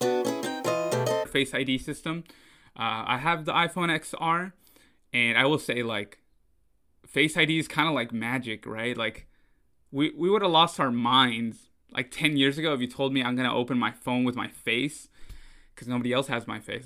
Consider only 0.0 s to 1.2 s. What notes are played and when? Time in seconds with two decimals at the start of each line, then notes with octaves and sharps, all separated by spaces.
0.01 B3 D4 F#4
0.25 C#4 E4 G#4
0.43 C4 D#4 G5
0.64 E3 F4 D#5
0.91 B2 A3 G4 G#4
1.06 C4 A4 D#5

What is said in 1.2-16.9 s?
Face ID system. Uh, I have the iPhone XR, and I will say like Face ID is kind of like magic, right? Like we we would have lost our minds like 10 years ago if you told me I'm going to open my phone with my face because nobody else has my face